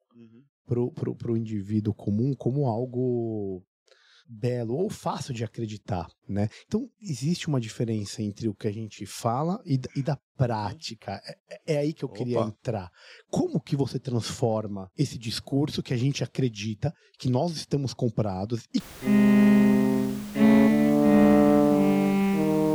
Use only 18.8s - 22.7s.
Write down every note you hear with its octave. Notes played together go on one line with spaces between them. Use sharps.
C3 G#3
C#3 A3
D3
G#3
G3
D#3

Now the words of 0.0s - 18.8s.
Uhum. Pro, pro, pro indivíduo comum como algo belo ou fácil de acreditar, né? Então existe uma diferença entre o que a gente fala e, da- e da prática. É, é aí que eu queria Opa. entrar. Como que você transforma esse discurso que a gente acredita, que nós estamos comprados e